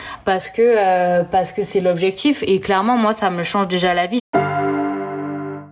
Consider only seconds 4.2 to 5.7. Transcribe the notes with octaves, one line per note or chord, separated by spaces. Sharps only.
G2 D3 G3 F5